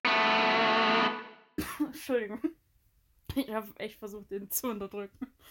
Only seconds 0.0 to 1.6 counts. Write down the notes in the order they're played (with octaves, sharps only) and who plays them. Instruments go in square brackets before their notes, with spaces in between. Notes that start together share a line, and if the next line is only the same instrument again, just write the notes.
[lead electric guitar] A3 B3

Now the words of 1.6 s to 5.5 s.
Entschuldigung. Ich habe echt versucht, den zu unterdrücken.